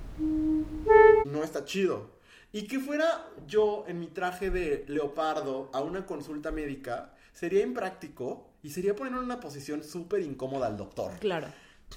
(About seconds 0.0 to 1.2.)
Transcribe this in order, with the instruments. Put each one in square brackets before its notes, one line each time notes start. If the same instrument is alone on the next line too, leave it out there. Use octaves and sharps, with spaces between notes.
[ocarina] D#4
[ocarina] G#4 [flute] A4